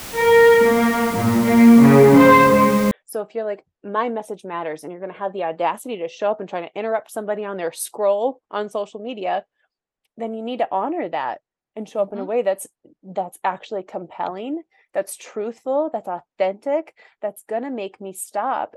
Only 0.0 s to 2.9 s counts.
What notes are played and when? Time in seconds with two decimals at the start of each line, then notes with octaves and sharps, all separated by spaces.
0.15 A#4
0.63 A#3
1.15 A#2
1.44 A#3
1.80 C#3
2.15 C5
2.53 G#3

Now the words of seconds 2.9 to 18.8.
So if you're like, my message matters, and you're going to have the audacity to show up and try to interrupt somebody on their scroll on social media, then you need to honor that and show up mm-hmm. in a mm-hmm. way that's that's actually compelling, that's truthful, that's authentic, that's going to make me stop